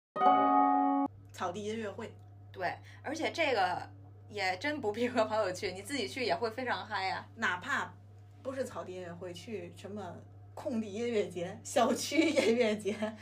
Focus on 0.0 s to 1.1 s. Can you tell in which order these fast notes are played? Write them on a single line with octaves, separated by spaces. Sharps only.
D#5 F#5 C#4